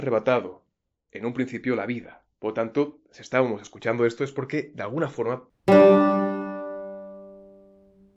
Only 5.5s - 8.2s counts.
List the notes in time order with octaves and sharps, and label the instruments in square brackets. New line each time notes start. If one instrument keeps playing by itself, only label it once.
[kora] G3 D4